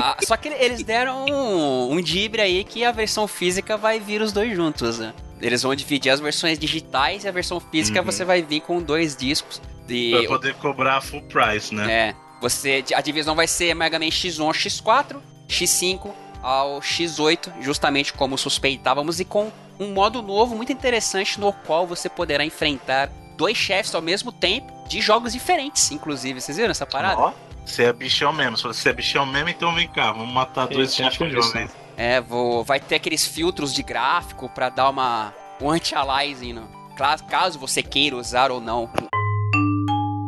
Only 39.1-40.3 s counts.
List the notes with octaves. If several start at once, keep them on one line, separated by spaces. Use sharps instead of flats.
G#2
D4
G#5